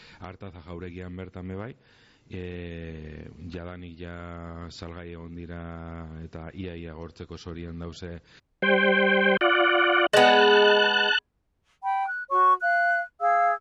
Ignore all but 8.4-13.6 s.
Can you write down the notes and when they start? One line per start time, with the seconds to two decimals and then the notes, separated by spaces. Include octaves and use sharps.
8.62 G3 C5 G5
9.41 F4 D5 F#5
10.13 G#3 B3 A5 F#6
11.83 G5 B5
12.06 F#6
12.30 F#4 C#5 C#6
12.61 F5 F#6
13.20 G#4 F5 E6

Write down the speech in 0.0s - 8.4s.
hartaza jauregian bertan bai, e, jadanik ja salgai egon dira eta iaia gortzeko sorian dauze